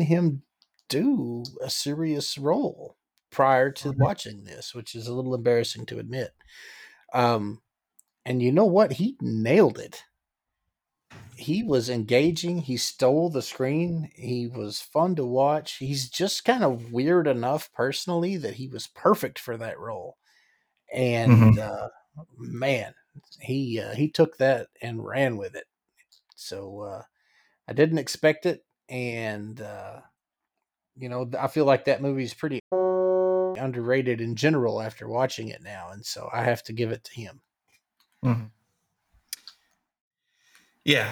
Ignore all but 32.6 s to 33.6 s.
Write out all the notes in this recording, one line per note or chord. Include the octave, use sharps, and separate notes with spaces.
F#3